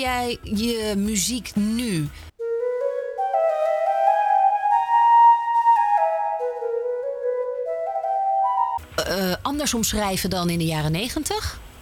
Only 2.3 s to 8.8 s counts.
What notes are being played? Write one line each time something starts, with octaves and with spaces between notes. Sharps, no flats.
A#4
B4
C#5
G5
E5
D#5
E5
G5
G#5
G5
G#5
A#5
A#5
G#5
E5
B4
B4
A#4
B4
C#5
B4
E5
G5
E5
G5
B5
A#5